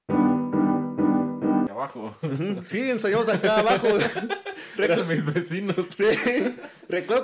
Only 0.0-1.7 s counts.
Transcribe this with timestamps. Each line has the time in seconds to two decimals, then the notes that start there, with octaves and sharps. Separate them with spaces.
0.09 D#3 G3 B3 D4
0.52 D#3 G3 B3 D4
0.98 D#3 G3 B3 D4
1.41 D#3 G3 B3 D4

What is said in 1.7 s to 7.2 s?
abajo. Sí, ensayamos acá abajo. Eran mis vecinos. Sí, recuerdo